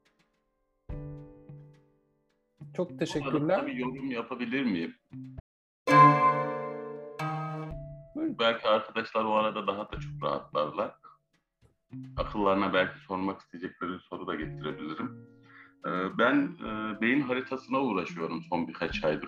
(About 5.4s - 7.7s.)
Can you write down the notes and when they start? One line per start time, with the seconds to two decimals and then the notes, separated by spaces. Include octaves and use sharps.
5.87 D3 A#3 D4 C5
7.19 D#3